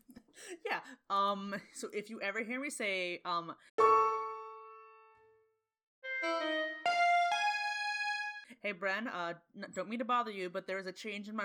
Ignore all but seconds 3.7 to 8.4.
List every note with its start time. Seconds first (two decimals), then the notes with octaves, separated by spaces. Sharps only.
3.78 A4 C#6
6.04 C5
6.23 E4
6.40 D#4 D#5
6.86 F5
7.32 G#5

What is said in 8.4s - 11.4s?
hey Bren, uh n- don't mean to bother you, but there's a change in my